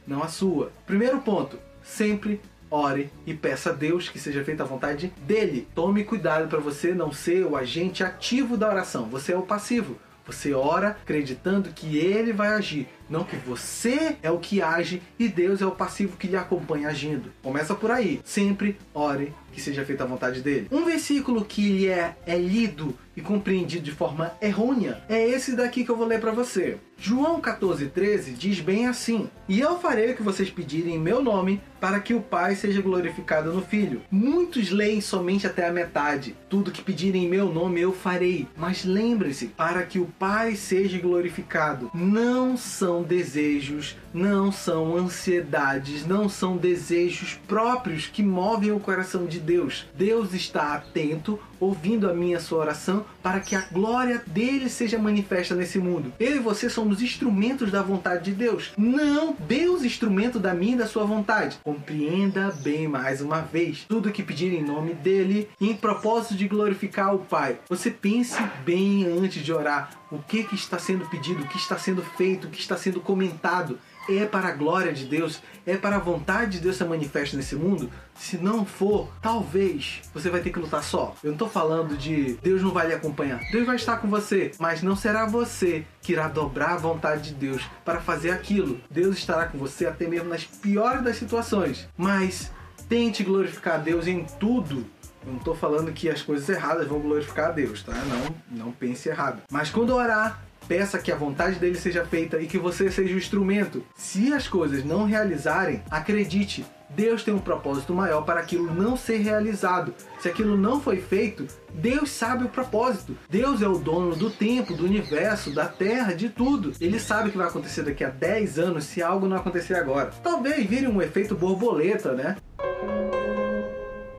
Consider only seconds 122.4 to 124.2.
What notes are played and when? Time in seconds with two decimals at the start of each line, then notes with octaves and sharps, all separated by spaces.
122.59 C#5
122.63 F#4 C5
122.82 G#3
122.88 C#5
123.00 F#4
123.13 C5
123.19 G#3
123.37 G#3 C5